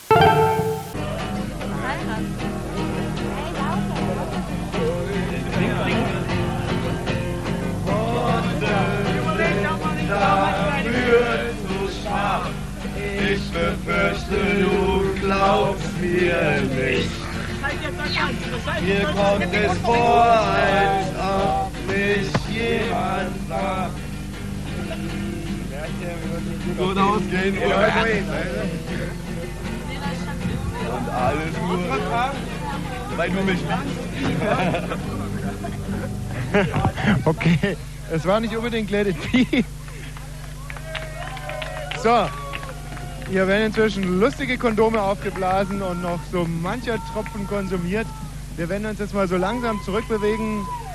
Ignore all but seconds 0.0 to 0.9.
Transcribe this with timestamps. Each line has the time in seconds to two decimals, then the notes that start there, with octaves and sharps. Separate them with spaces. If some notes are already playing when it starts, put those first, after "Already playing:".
0.11 A4
0.16 F5
0.21 G5
0.27 A4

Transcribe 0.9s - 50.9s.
Befürchte, du glaubst mir nicht. Mir kommt es vor, als ob mich jemand sagt. Gut ausgehen und, und alles nur, weil du mich okay, es war nicht unbedingt Let It. So, hier werden inzwischen lustige Kondome aufgeblasen und noch so mancher Tropfen konsumiert. Wir werden uns jetzt mal so langsam zurückbewegen